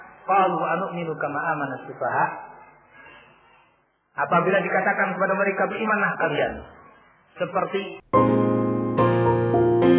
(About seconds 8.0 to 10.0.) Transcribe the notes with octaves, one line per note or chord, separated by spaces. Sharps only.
A#2 G#3 C4 D#4 G#4 C5 C6
A#2 F3 A#3 C5 C6
A#4 A#5
F4 F5
F3 C4